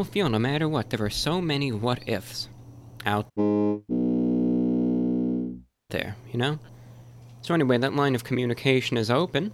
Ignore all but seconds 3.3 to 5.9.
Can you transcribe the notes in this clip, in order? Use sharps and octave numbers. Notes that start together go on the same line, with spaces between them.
G#2
B1